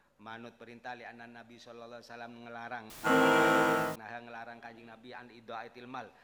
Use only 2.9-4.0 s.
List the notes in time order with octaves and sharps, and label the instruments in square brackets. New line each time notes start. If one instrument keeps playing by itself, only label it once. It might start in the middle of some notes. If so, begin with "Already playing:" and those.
[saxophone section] A2 D#3 E3 [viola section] C4 A#4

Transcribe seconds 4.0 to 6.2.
Nah ngelarang Kanjeng Nabi an idaitil mal.